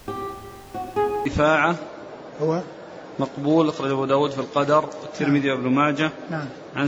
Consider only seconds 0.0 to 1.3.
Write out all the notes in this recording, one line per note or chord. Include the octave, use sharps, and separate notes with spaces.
G4
F#4
G#4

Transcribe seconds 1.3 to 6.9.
رفاعة هو؟ مقبول أخرج أبو داود في القدر والترمذي وابن ماجه. نعم. عن